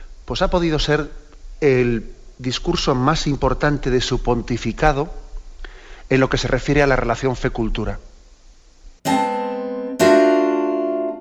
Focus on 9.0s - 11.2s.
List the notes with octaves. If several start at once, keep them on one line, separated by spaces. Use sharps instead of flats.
G#3 B3 C4 A5
A3 D4 F4 F#4 A#4